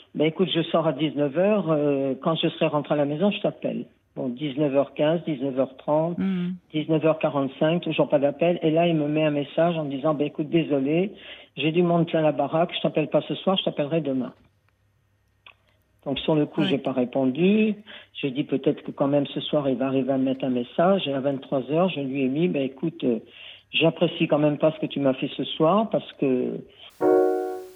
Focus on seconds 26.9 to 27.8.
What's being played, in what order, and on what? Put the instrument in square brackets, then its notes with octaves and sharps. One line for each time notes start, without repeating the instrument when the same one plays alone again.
[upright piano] D#4 F#4 A#4 C#5